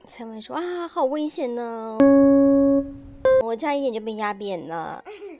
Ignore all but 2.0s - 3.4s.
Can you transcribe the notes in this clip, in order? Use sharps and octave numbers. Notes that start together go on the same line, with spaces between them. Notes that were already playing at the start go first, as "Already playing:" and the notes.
Already playing: C#4 C#5
C5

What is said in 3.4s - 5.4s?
我差一点就被压扁了。